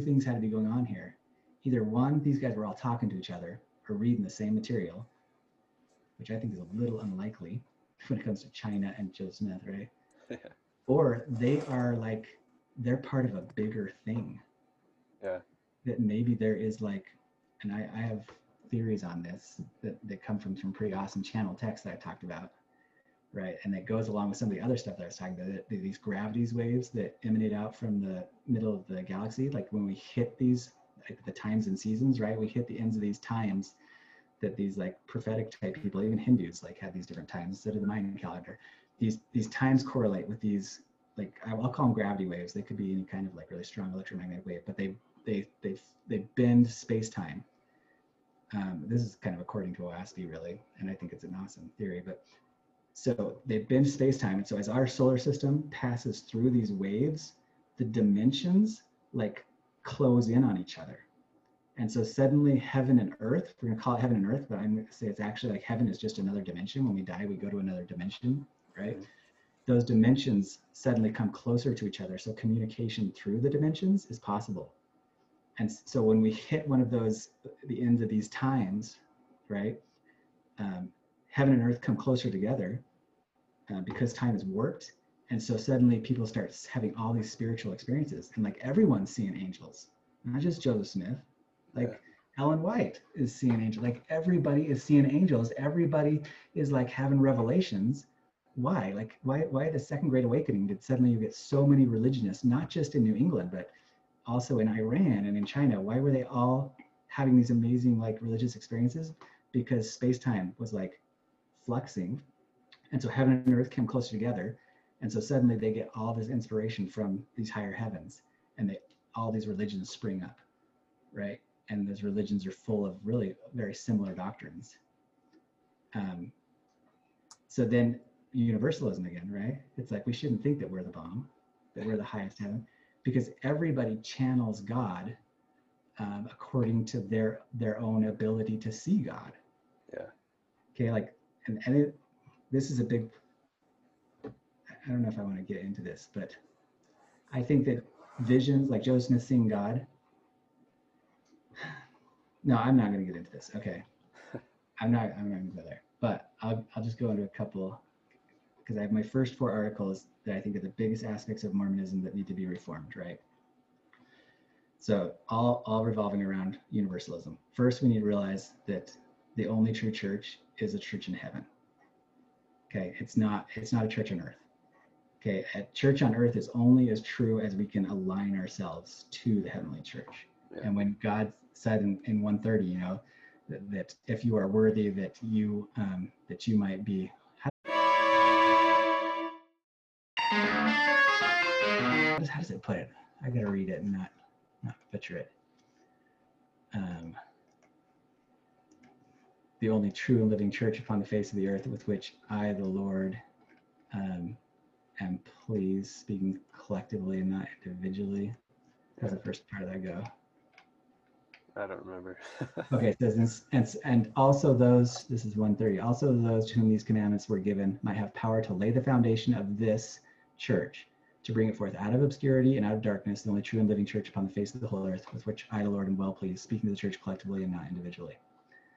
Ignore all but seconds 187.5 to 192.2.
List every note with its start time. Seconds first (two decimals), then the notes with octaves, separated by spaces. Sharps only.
187.68 E4 C#5 D5
190.19 A#5
190.32 G#3
190.43 D2
190.67 D4
190.87 C#5
191.08 G#4
191.22 F4
191.42 C5
191.63 G#3
191.79 B2
191.91 D#3